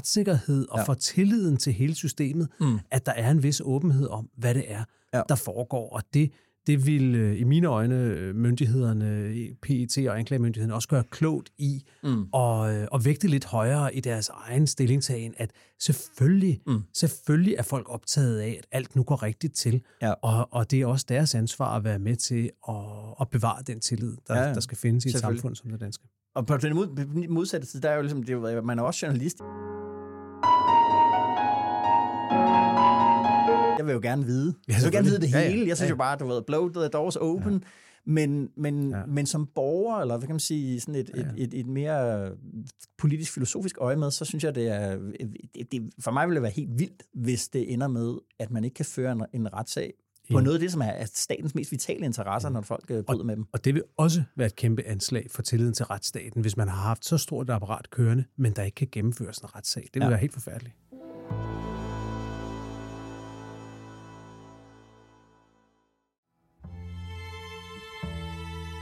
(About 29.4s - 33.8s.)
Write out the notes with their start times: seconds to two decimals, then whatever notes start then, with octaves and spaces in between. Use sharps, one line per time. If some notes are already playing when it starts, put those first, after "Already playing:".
Already playing: F#2 G#3
30.43 B5
30.68 A#5
30.90 A#5
31.13 F#5
31.37 G#5
31.84 A#5
32.30 A#2 F#3 G#5
32.47 A#5
32.54 G#5
32.77 B5
33.00 A#5
33.24 G#5
33.47 A#4